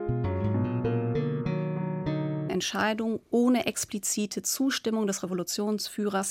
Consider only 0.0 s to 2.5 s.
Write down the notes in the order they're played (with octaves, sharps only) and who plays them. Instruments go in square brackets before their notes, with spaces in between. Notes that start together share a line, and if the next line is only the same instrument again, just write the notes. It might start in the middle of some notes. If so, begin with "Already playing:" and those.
Already playing: [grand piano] G#3 F4
[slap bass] B2
[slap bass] F#2 [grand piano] F#3
[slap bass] G#2
[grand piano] B2
[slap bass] A#2
[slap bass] A#2 [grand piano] A#3
[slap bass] D3 [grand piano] A#3
[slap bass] D#3 [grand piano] F#3
[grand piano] F#3
[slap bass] D3 [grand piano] D#4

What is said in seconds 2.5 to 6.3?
Entscheidungen ohne explizite Zustimmung des Revolutionsführers